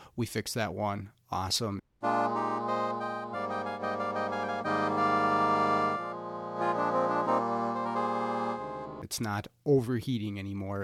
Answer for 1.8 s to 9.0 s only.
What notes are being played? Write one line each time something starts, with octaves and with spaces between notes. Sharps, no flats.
A#2 G#3 D4 F4
D#4 G4
C5 D#5
D#5 G5
G#2 G3 A#3 D5 F5
D#5 G5
F5 G#5
D#5 G5
D5 F5
D#5 G5
F5 G#5
G5
F5 G#5
G#2 D#3 G3 A#3 D#5 G5
D5 F5
A#2 F3 G#3
F4 G#4
D4
C4
D4
A#2 G3 A#3 C4 D#4
C5
A#4
G#4 C5
D2 C3 D#3 G#3